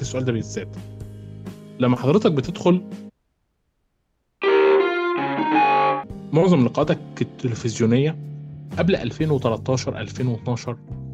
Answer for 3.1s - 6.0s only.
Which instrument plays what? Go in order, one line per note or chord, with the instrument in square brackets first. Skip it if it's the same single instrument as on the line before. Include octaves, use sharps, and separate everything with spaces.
[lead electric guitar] G4 A#4
F4
C#3
D#4
D3 G#5